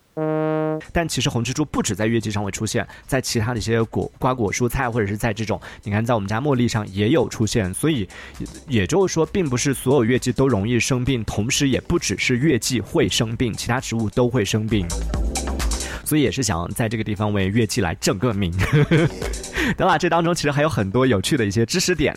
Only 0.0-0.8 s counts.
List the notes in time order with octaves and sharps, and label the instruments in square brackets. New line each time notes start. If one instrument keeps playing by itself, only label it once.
[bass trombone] D#3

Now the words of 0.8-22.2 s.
但其实红蜘蛛不止在月季上会出现，在其他的一些果瓜果蔬菜或者是在这种，你看在我们家茉莉上也有出现，所以也就是说，并不是所有月季都容易生。生病，同时也不只是月季会生病，其他植物都会生病，所以也是想在这个地方为月季来正个名。得了，这当中其实还有很多有趣的一些知识点。